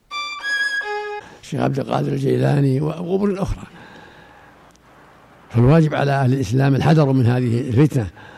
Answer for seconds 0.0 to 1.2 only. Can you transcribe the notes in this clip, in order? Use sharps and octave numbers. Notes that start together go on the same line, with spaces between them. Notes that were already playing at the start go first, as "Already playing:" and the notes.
D6
G#6
G#4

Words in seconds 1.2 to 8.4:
الشيخ عبد القادر الجيلاني وقبور أخرى فالواجب على أهل الإسلام الحذر من هذه الفتنة